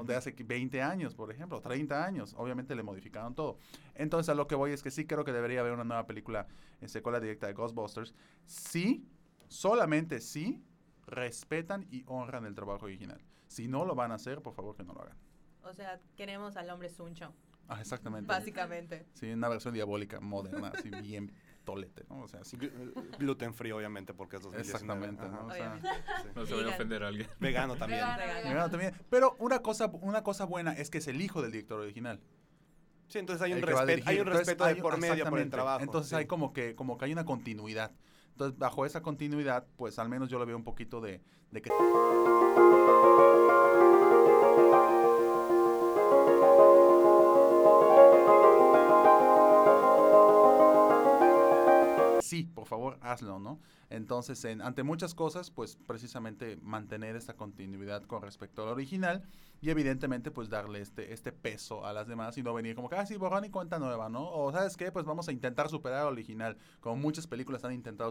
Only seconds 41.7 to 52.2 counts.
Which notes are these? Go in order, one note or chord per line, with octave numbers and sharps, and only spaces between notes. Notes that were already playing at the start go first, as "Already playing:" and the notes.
Already playing: G#4 A#4 C5 D#5
F4
A#3
F4
A#3 F4
F4 G4
A#3 F4 G#4
F4 C5 D#5
A#3 C5 D#5
F4 A#4 C#5
A#3 A#4 C#5
F4
A#3 F4
F4
G#4
A#3 G4
F4 G4
G#4
A#3 G4 A#4
F4 G#4 C5
A#3 A#4 C#5
F4 C5 D#5
A#3 D#5 G5
F4
A#3
F4
A#3
F4
A#3
F4
G#3 G#4 C5
C#4
F4 A#4 C#5
G#3 D#5 G5
G#3
C#4
F4
G#3
G#3
C#4
F4
G#3
G#3 C#5 F5
G5
C#4 C#5 F5
F4 C5 D#5
G#3 G#4 C5
G#3 G4 A#4
C4
D#4 F5 G#5
G#3
G#3 D#5 G5
C4
D#4
G#3
G#3 C#5 F5
C4
D#4
G#3
G#3
C4
D#4
G#3
A#3 F5 G#5
C#4
F4 D#5 G5
A#3
A#3 F5 G#5
C#4 D#5 G5
F4 D#5 G5
A#3 C#5 F5